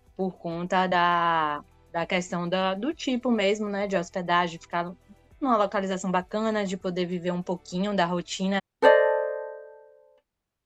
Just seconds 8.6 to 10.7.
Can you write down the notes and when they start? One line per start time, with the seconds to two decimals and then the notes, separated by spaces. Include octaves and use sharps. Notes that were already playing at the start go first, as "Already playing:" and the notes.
8.82 A4 C5 D5 D#5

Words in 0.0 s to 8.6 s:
Por conta da, da questão da, do tipo mesmo, né? De hospedagem, ficar numa localização bacana, de poder viver um pouquinho da rotina